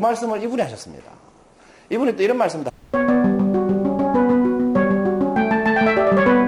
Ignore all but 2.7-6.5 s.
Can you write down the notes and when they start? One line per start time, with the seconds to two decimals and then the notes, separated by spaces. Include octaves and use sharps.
2.94 B3 C#5
3.08 B3 D5
3.24 G3
3.39 G3
3.54 F#4
3.69 G3
3.85 C#4
3.99 C#4
4.14 B3 B4
4.29 B3 B4
4.45 F#4
4.60 B3
4.75 G3 C#5
4.91 G3
5.05 F#4
5.21 C#4
5.36 A3 G5
5.51 A3 A5
5.66 A3 A5
5.76 G5
5.81 A3
5.86 E5
5.97 G4 D5
6.07 D5
6.12 G3
6.17 C#5
6.26 B3 B4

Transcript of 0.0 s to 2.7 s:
말씀을 이분이 하셨습니다. 이분이 또 이런 말씀도